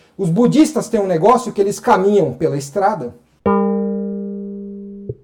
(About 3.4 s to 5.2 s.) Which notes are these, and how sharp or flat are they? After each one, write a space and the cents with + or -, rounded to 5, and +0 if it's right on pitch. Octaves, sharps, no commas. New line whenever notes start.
G3 +35 A#4 -35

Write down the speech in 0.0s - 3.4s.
Os budistas têm um negócio que eles caminham pela estrada,